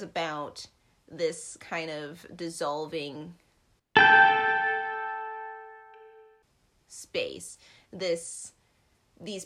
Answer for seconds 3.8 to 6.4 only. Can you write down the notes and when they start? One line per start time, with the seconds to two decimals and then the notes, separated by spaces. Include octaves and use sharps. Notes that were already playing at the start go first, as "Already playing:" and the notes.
3.97 A4 G5 G6